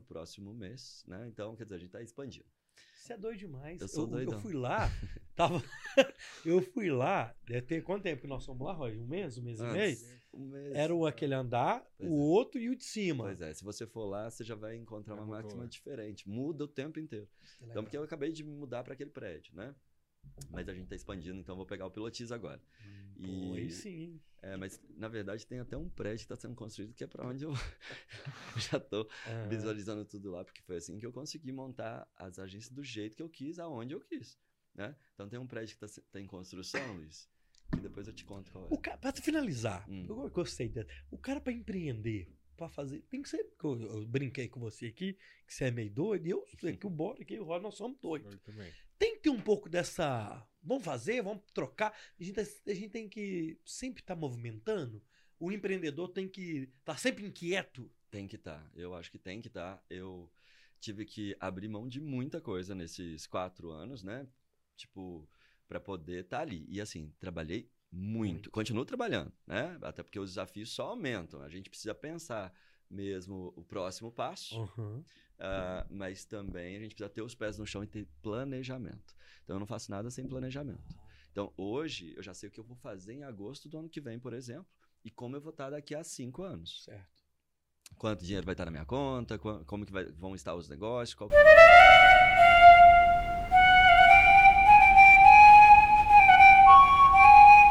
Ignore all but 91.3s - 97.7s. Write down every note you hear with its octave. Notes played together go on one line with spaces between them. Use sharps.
D5
D#5
E5
F5
F#5
F5
F#5
F5
F#5
G5
G#5
G5
G5
G#5
G#5
G5
F#5
G5
C#6
G5
G#5